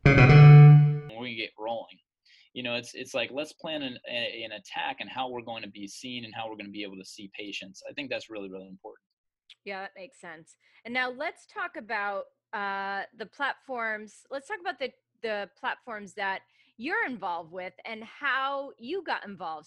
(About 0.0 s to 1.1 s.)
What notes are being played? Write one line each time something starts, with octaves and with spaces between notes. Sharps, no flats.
C#3
B2
D3